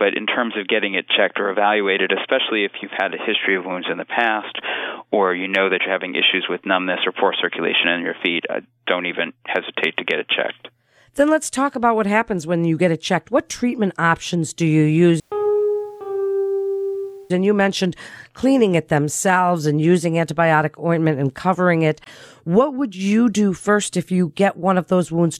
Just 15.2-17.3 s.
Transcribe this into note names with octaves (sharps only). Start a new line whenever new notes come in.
G#4
G4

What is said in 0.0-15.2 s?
But in terms of getting it checked or evaluated, especially if you've had a history of wounds in the past or you know that you're having issues with numbness or poor circulation in your feet, uh, don't even hesitate to get it checked. Then let's talk about what happens when you get it checked. What treatment options do you use?